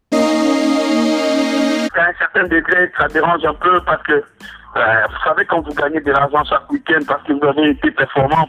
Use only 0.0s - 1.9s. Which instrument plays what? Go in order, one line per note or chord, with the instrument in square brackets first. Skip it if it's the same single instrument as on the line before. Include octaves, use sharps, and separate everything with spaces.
[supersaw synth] A#3 C#4 D#4 D#5 C7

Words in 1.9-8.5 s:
qu'à un certain degré, ça dérange un peu parce que vous savez quand vous gagnez de l'argent chaque week-end parce que vous avez été performant,